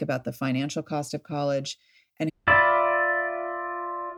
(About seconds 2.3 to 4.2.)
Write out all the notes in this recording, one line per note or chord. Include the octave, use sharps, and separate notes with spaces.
F4 D5 E5 B5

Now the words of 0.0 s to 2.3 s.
about the financial cost of college and